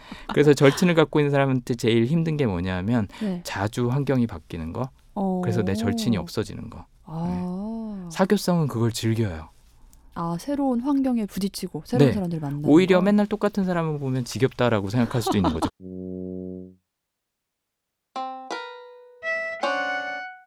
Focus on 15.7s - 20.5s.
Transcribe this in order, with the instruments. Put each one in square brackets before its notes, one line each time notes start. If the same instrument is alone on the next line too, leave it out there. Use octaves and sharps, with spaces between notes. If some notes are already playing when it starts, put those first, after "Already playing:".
[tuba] F#2
[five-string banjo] C4
A#4 B4
[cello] E5
[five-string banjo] C#4 D4 C5 [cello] F#5